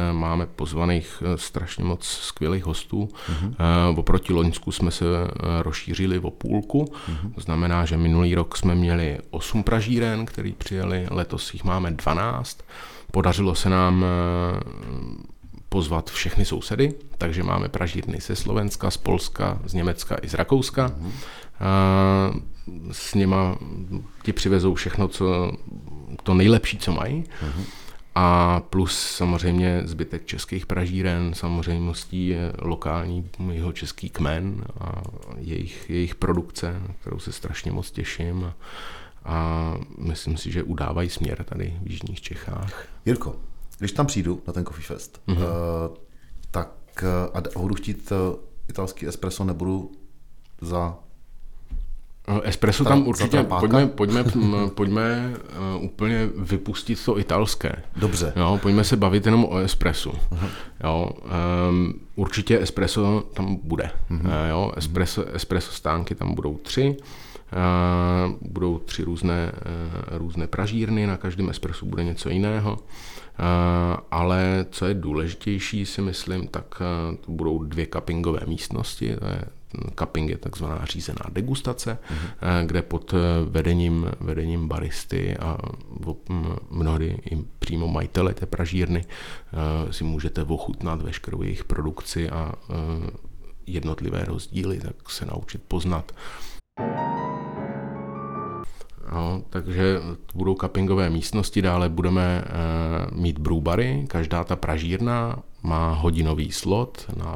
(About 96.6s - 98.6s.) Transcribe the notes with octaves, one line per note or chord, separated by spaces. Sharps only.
C#2 C3 D#3 F#3 A#3 A5
A#5
B5
C#2 C#3 F#3 A3
C#6
D6
G#2 F3 G#3 D6